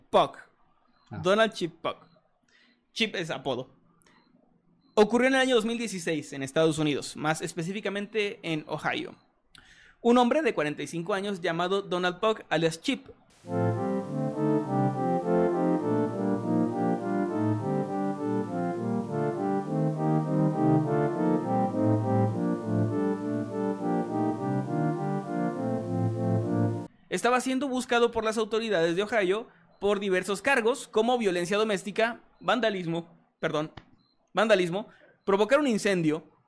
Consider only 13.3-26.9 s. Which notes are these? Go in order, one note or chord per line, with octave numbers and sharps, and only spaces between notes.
A2 F3 C4 F4 A4
G3 C4 G4
D3 A3 C4
D3 A3 D#4 A4
C3 G3 D4 G4
F3 C4 G4
F3 A3 C4 F4 A4
F3 C4 D#4 G4
A#2 A3 D4 A4
A#2 G3 A#3 D4
A#2 F3 A#3 D#4
F3 A#3 D4 G4
G3 D4 F4
A2 A3 D#4 A4
D3 G3 C4 G4
G3 D4 G4
A#2 G3 D4 A4
F3 C4 F4
A#2 G3 A#3
D3 A3 D4 F4 A4
G3 D4 G4
D#3 A3 C4
D#3 A#3 D#4 G4
D#3 G3 C4 D#4
C3 D#3 A3 D#4 G4
D3 A3 D4 F4 A4
F3 A#3 D#4 A4
A#2 G3 C4 G4
A2 A3 C4 D#4
A2 G3 C4 G4
F3 A#3 D4
A2 F3 A3 D4
G3 D4 A4
A#2 A3 D4
G3 D4 A4
F3 A#3 D4 G4
A#2 A3 D#4 G4
C3 G3 D4 G4
D#3 A#3 D4 F4
D3 G3 D4 G4
F3 A#3 D4 F4
A#2 A3 C4
A2 F3 C4
A2 F3 A3 C4
A2 F3 A#3 D4